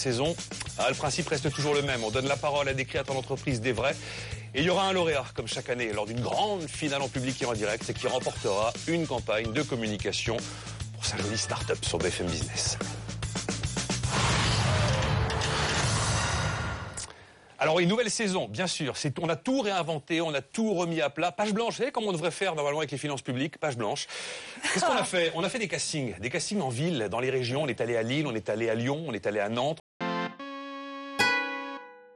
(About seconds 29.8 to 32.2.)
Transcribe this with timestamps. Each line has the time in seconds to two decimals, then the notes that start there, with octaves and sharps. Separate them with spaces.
30.01 F3 A3 C4
30.39 C#4
31.19 B4 G#5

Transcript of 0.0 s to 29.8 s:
saison. Ah, le principe reste toujours le même, on donne la parole à des créateurs d'entreprise, des vrais. Et il y aura un lauréat, comme chaque année, lors d'une grande finale en public et en direct, qui remportera une campagne de communication pour sa jolie start-up sur BFM Business. Alors une nouvelle saison, bien sûr. C'est, on a tout réinventé, on a tout remis à plat. Page blanche, vous savez comme on devrait faire normalement avec les finances publiques, page blanche. Qu'est-ce qu'on a fait? On a fait des castings, des castings en ville, dans les régions. On est allé à Lille, on est allé à Lyon, on est allé à Nantes,